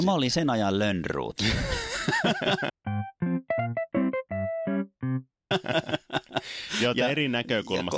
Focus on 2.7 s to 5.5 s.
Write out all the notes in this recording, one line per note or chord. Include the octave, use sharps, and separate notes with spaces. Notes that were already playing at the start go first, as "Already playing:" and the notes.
G#2 G5
F3 C4
E5
A#2 F5
E5
G3 C4 E4 C#5
C5
G2 E5
G3 C#4
C3